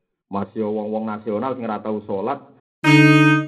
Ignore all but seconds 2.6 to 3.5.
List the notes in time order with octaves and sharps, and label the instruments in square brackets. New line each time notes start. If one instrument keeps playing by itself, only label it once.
[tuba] D3 [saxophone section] D#4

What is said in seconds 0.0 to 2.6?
Masih wong-wong nasional sing ora tau salat,